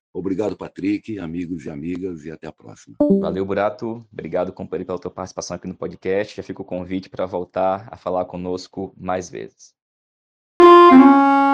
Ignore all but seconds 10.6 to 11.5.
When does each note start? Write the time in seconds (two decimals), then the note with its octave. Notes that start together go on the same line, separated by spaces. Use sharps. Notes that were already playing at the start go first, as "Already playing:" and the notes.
Already playing: F4
10.91 C4
10.98 C#4